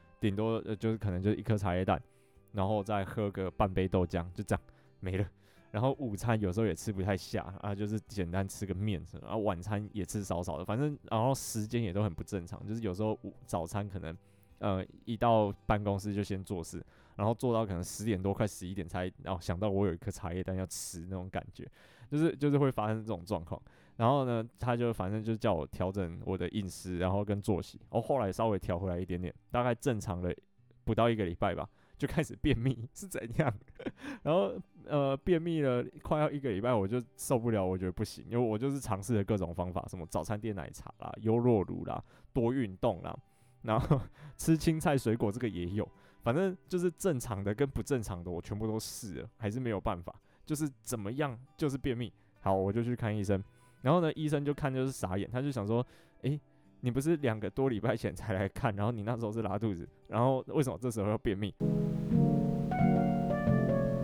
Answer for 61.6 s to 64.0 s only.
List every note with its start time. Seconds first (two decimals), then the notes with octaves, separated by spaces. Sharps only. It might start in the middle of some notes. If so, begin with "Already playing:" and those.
Already playing: C#3 E3 G#3
62.11 D3 F#3 A#3
62.71 F#5
62.79 D3 F#3 A#3 F5
62.96 F5
63.30 D5
63.47 C3 F3 A3 D5
63.69 C#5